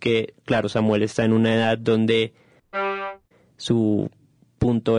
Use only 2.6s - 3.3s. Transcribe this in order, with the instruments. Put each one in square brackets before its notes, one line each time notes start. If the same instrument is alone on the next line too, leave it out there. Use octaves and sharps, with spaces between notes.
[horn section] G3